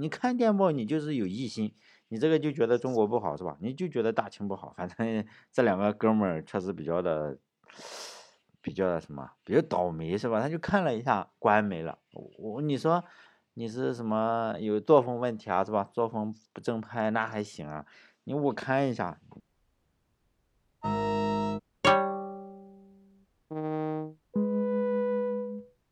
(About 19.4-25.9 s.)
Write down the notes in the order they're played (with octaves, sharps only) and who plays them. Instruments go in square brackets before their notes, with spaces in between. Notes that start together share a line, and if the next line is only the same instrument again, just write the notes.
[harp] G#1 G#3 [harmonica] E5 A#5
[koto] G3 C#5
[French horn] D#3
[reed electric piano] G#3 [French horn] B4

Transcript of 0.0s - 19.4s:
你看电报，你就是有异心，你这个就觉得中国不好是吧？你就觉得大清不好。反正 这两个哥们儿确实比较的，比较的什么，比较倒霉是吧？他就看了一下，官没了。我你说。”你是什么有作风问题啊，是吧？作风不正派那还行啊，你我看一下